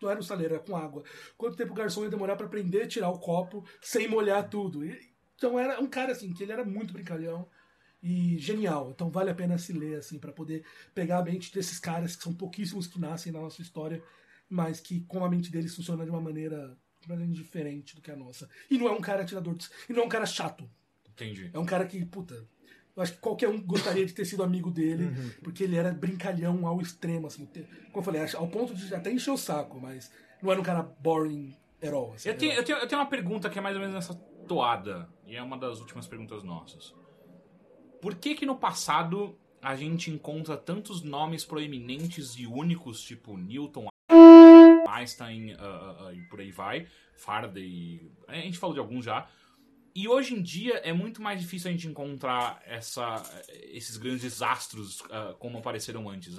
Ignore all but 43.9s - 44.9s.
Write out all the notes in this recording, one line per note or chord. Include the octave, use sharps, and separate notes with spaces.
E4